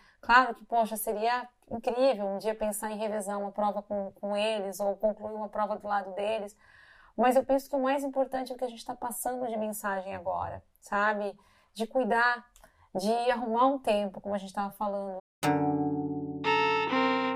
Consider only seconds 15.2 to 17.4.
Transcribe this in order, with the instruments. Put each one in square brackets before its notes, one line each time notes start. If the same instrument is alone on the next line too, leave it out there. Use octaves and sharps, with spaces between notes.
[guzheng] F#2 D3
[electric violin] A4 A#5
C4 A#4